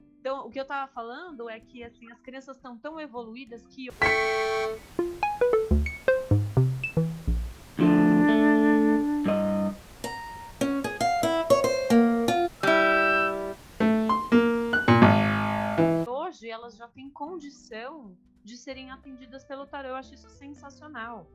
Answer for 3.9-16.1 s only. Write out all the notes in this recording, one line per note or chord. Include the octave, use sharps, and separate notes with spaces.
A3 G5 C#6 B6 C#7
F4
G#5
B4
A4
D2
C#7
C5
G#2
C3
E7
E3
A#1
D2 F3 A3 D4
A3
G2 D#5
A#5
C#4
G#4
F5
E4
C#5
C5
A#3
F4
G3 E4 E6 G6
A3
C6
A#3
F#6
A#2
G#1
E3